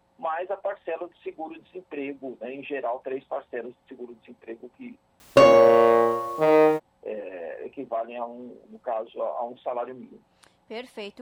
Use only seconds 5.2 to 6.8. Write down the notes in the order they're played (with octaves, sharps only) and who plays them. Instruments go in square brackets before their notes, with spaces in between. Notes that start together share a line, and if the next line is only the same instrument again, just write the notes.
[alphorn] A#2 [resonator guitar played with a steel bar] C#5
[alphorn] D#3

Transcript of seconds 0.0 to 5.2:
mais a parcela de seguro-desemprego, né? em geral, três parcelas de seguro-desemprego que